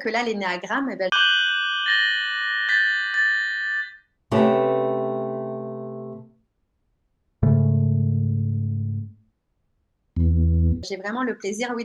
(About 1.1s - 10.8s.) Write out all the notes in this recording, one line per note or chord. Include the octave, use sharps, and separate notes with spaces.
D6 F#6 G6 D#7 F#7 G7
A6 A#6 G7
G6 A6 B6
A6
C3 A3 B3 C#4 G4
G#2 C#3 A3
E2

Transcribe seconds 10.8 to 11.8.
j'ai vraiment le plaisir, oui,